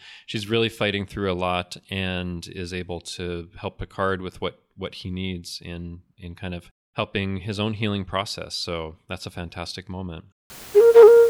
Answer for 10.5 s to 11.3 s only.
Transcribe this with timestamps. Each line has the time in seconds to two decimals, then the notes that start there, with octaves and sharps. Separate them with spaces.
10.75 G#4
10.80 A#4
10.94 A#4
11.03 G#4
11.07 A#4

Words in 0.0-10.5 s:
She's really fighting through a lot and is able to help Picard with what, what he needs in, in kind of helping his own healing process. So that's a fantastic moment.